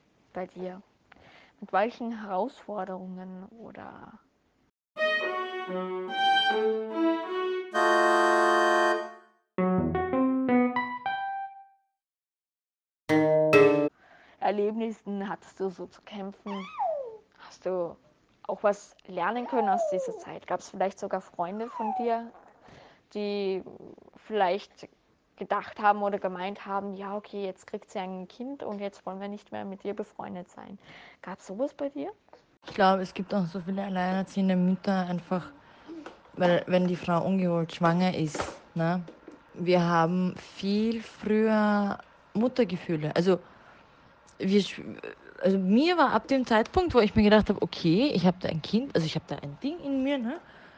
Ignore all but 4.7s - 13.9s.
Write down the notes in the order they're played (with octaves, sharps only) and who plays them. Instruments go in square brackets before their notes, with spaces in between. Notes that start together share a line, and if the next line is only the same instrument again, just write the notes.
[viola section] D#5
F#4
F#3
G5
A3
E4
F#4
[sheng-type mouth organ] A3 F4 F#4 D#5 G6
[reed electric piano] F#3
E2
F#4
C4
B3
B5
G5
[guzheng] D#3
[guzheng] D3 [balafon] G#4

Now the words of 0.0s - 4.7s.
bei dir? Mit welchen Herausforderungen oder